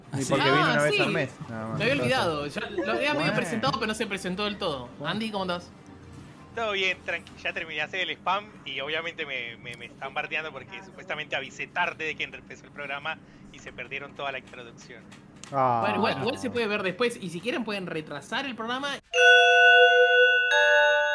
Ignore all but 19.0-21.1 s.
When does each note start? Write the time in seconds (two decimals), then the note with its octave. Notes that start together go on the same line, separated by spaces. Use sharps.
19.14 B4 F5 F#6 E7 F7
20.51 D5 A5 G#6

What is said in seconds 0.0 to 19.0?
Y Así- porque Ah, vino una vez sí. al mes. más. Me había olvidado, ya lo había medio presentado, pero no se presentó del todo. Andy, ¿cómo andás? Todo bien, tranqui. Ya terminé de hacer el spam y obviamente me, me, me están bardeando porque supuestamente avisé tarde de que empezó el programa y se perdieron toda la introducción. Ah, bueno, igual, igual se puede ver después y si quieren pueden retrasar el programa